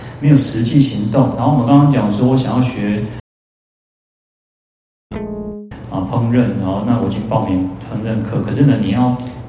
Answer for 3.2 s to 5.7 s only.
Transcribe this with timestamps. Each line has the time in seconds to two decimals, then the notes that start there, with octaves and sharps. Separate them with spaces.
5.12 D#1 A#1 G#3 A3